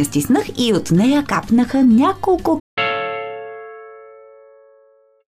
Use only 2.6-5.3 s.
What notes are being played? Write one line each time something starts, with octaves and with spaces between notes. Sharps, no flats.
A4 C#5 F5